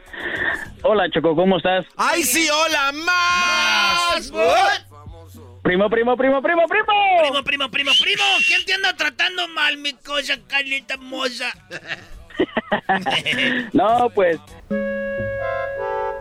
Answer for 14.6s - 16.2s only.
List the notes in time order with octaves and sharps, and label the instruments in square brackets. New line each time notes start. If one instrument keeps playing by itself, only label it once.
[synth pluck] G#3 [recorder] C#5
[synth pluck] A#1 G#2
[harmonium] C5 E5 F5
G4 A4 B4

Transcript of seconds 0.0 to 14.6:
Hola, Choco, ¿cómo estás? ¡Ay, sí, hola, más! Primo, primo, primo, primo, primo. Primo, primo, primo, primo. ¿Quién te anda tratando mal, mi cosa, Carlita Moza? No, pues